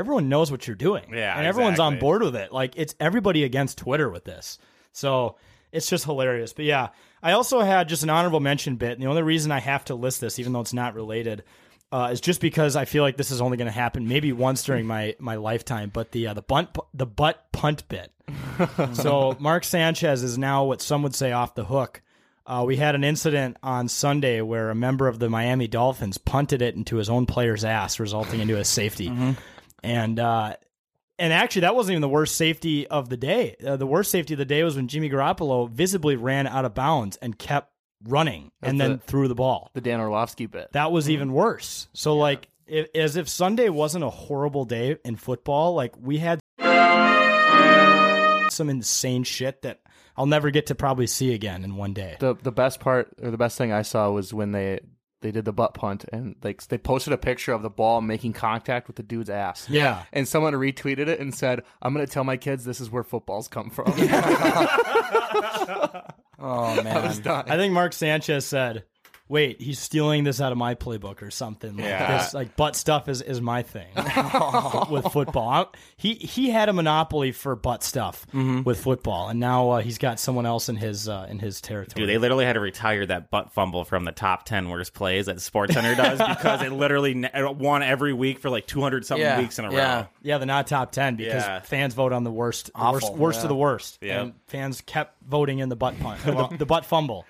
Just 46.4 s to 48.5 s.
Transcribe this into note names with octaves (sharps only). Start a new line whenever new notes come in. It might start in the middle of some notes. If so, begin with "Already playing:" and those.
F3 A3 C4 F5
D#5
D#3 G3 B3 D4